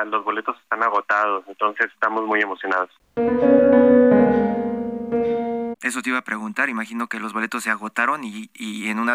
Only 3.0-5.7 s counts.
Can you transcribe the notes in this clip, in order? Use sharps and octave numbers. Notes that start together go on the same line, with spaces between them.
A#3
B3
C#4
C#4
B3
G#3
A#3
A#3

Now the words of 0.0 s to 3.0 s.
los boletos están agotados, entonces estamos muy emocionados.